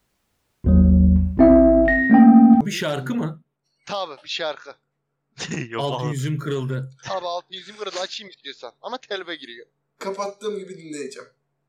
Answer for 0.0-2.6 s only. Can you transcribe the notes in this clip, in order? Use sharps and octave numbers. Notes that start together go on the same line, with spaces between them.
G#1 D#2 F#3
G#1 C4 E4 E5
A#6
A3 A#3 C#4 G5